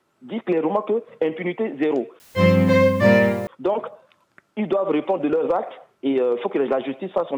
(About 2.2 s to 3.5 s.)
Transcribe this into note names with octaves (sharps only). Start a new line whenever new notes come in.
G2 F3 C4 C5
C5
A#2 G3 A#3 D5